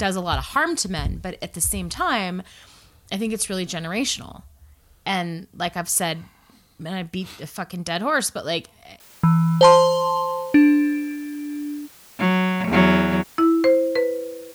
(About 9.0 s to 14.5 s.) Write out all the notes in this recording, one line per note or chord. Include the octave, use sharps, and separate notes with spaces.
E3
C5 A5 C6
D4
F#3
E2 F#3
E4
C5
B4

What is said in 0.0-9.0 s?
does a lot of harm to men, but at the same time, I think it's really generational." And like I've said, and I beat a fucking dead horse, but like